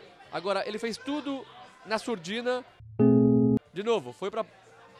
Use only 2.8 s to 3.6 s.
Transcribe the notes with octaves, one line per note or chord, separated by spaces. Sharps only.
B2 A3 C4 G#4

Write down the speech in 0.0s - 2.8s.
Agora, ele fez tudo na surdina,